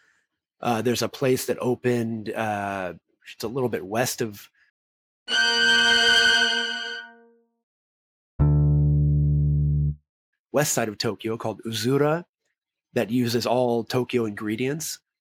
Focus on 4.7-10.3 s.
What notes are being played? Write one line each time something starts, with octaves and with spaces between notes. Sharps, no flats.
A#3 F#6 G6
D2 D3